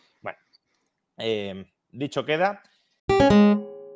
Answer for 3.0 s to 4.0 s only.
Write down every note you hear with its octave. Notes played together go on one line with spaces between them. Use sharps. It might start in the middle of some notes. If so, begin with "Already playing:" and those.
G4
C#4
G#3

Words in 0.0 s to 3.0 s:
Bueno, eh, dicho queda.